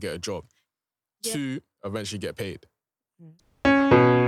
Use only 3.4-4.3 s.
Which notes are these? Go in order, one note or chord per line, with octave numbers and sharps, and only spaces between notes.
C#4
B2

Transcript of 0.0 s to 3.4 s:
Get a job. Yeah. Two, eventually get paid. Mm.